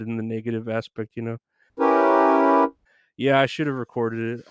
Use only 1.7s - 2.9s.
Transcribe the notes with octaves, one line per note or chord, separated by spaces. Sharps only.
C#4 E4 G4 A#4 B4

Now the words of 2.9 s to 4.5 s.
Yeah i should have recorded it.